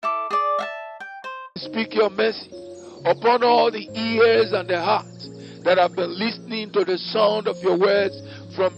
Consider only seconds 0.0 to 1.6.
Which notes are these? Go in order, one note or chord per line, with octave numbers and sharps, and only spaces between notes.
E4 A4 D6
G#4 D5
E5 F5 A5
G5
C5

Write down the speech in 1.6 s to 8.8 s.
speak your mercy upon all the ears and the hearts that have been listening to the sound of your words from